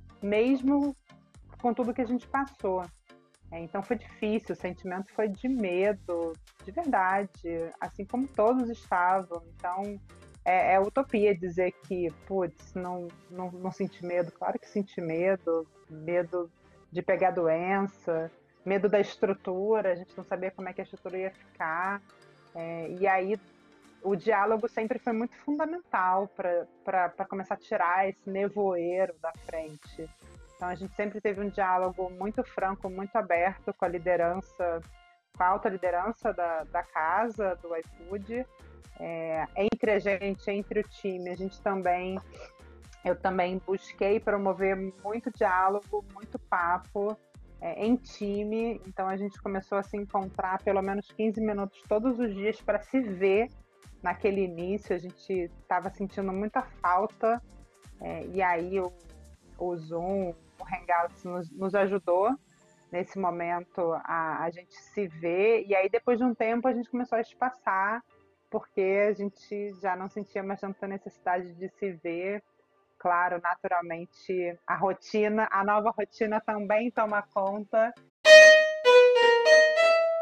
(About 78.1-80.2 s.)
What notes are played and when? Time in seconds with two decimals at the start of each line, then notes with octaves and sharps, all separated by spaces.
78.25 D#5
78.85 B4
79.15 A#4
79.45 D#5
79.76 E5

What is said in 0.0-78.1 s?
mesmo com tudo que a gente passou. É, então foi difícil, o sentimento foi de medo, de verdade, assim como todos estavam. Então é, é, utopia dizer que, putz, não, não, não senti medo. Claro que senti medo, medo de pegar doença, medo da estrutura, a gente não sabia como é que a estrutura ia ficar. É, e aí o diálogo sempre foi muito fundamental para começar a tirar esse nevoeiro da frente. Então a gente sempre teve um diálogo muito franco, muito aberto com a liderança, com a alta liderança da, da casa, do iFood, é, entre a gente, entre o time. A gente também, eu também busquei promover muito diálogo, muito papo é, em time. Então a gente começou a se encontrar pelo menos 15 minutos todos os dias para se ver naquele início. A gente estava sentindo muita falta. É, e aí o, o Zoom, o Hangouts nos, nos ajudou nesse momento a, a gente se ver, e aí depois de um tempo a gente começou a espaçar, porque a gente já não sentia mais tanta necessidade de se ver. Claro, naturalmente, a rotina, a nova rotina também toma conta